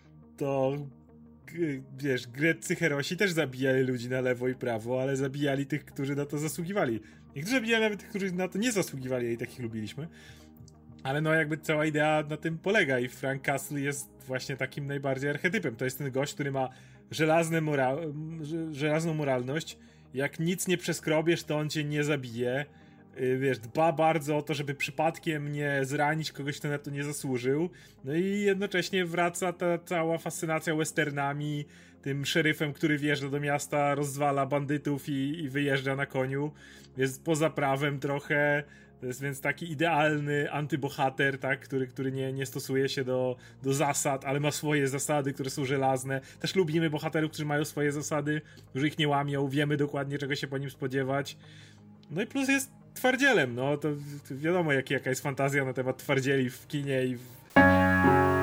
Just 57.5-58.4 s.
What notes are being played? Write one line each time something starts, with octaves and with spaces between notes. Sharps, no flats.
F#2 C#4 C#5
C#3 F#3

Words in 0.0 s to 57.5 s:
to wiesz, greccy herosi też zabijali ludzi na lewo i prawo, ale zabijali tych, którzy na to zasługiwali. Niektórzy zabijali nawet tych, którzy na to nie zasługiwali i takich lubiliśmy. Ale no jakby cała idea na tym polega i Frank Castle jest właśnie takim najbardziej archetypem. To jest ten gość, który ma żelazne mora żelazną moralność. Jak nic nie przeskrobiesz, to on cię nie zabije. Y, wiesz, dba bardzo o to, żeby przypadkiem nie zranić kogoś, kto na to nie zasłużył. No i jednocześnie wraca ta cała fascynacja westernami, tym szeryfem, który wjeżdża do miasta, rozwala bandytów i, i wyjeżdża na koniu. Jest poza prawem trochę. To jest więc taki idealny antybohater, tak, który, który nie, nie stosuje się do, do zasad, ale ma swoje zasady, które są żelazne. Też lubimy bohaterów, którzy mają swoje zasady, którzy ich nie łamią, wiemy dokładnie, czego się po nim spodziewać. No i plus jest twardzielem, no to, to wiadomo jak, jaka jest fantazja na temat twardzieli w kinie i w,